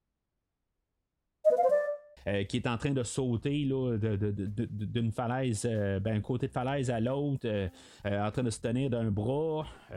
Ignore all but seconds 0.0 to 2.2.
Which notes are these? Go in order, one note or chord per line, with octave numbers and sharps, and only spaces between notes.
D#5
B4
F5
C5
D5